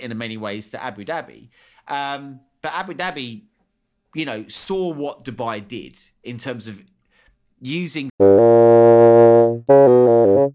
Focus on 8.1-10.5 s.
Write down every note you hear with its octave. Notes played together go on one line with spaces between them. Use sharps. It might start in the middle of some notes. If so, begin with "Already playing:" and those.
G2
A#2
C#3
B2
A#2
G2
C#3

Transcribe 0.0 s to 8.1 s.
in many ways to Abu Dhabi. Um, but Abu Dhabi, you know, saw what Dubai did in terms of using